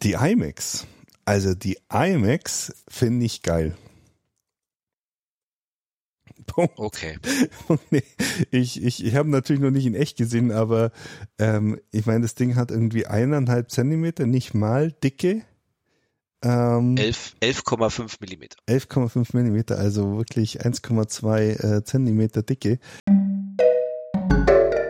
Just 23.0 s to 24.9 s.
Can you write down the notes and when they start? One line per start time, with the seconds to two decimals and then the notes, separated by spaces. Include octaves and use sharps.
23.07 G3
23.59 B4 D#5
24.14 F#3
24.30 G#1 C#3 C#4 F#6
24.47 F4 G4 A4 C#5 D5 E5
24.72 A#4 D5